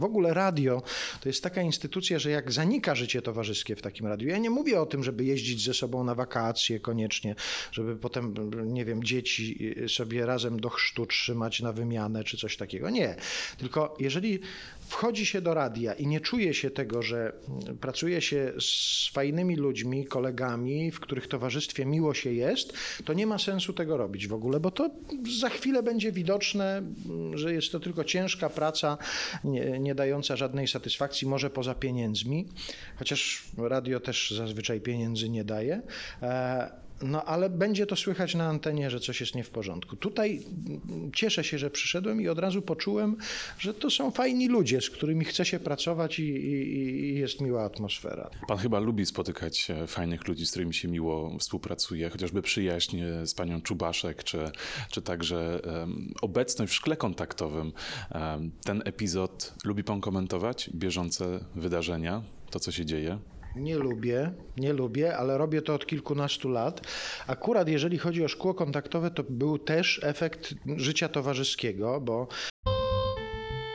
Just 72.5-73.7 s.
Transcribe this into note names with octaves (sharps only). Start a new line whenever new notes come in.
G2 C5
A2
G2
G2
A2 A4
A2
C3